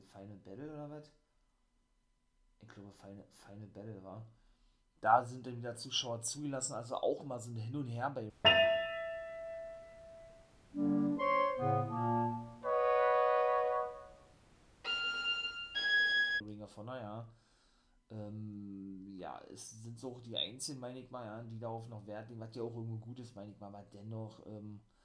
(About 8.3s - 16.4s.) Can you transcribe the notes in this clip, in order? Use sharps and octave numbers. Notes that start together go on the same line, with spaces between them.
E5 A6 D#7 F7
D3 G3 A#3 D4
C5 C#5 C6
A2 C#3 B3
A#2 A#3 A5
B4 C#5 D#5 F#5
F6
G#6